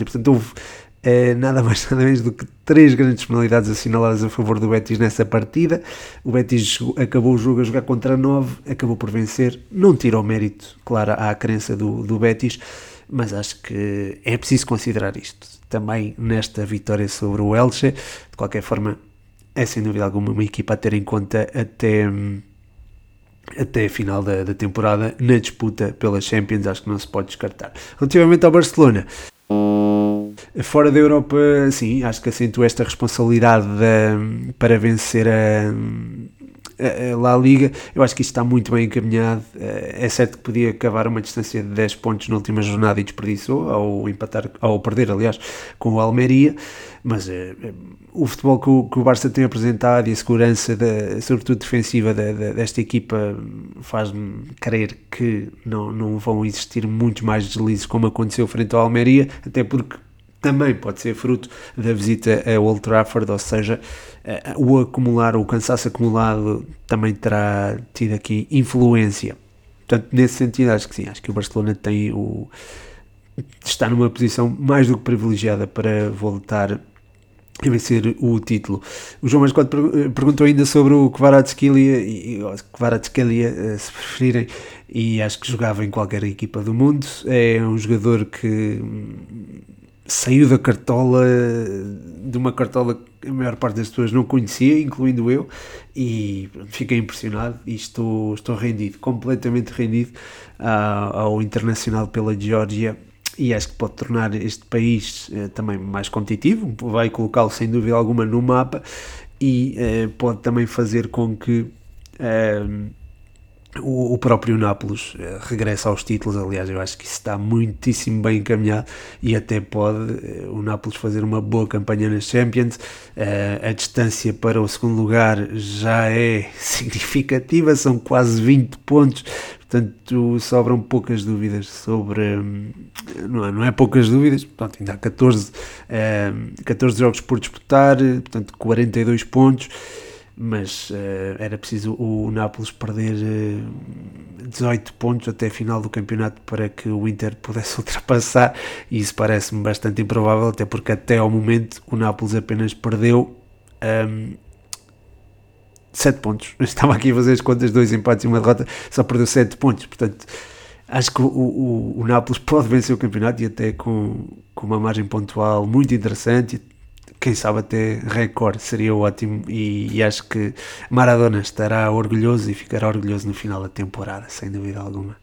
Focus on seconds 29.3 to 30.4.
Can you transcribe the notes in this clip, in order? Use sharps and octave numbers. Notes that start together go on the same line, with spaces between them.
G#2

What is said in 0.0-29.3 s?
Portanto, houve nada mais nada menos do que três grandes penalidades assinaladas a favor do Betis nessa partida. O Betis acabou o jogo a jogar contra nove, acabou por vencer, não tirou mérito, claro, à crença do, do Betis, mas acho que é preciso considerar isto também nesta vitória sobre o Elche. De qualquer forma, é sem dúvida alguma uma equipa a ter em conta até, até a final da, da, temporada na disputa pela Champions, acho que não se pode descartar. Relativamente ao Barcelona,